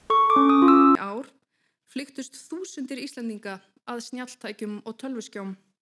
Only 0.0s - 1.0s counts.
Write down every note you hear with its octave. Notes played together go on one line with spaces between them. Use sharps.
A4 C#6
D6
C#4
D#6
F4
E6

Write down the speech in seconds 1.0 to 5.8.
ár flyktust þúsundir Íslandinga að snjaltækjum og tölvuskjóm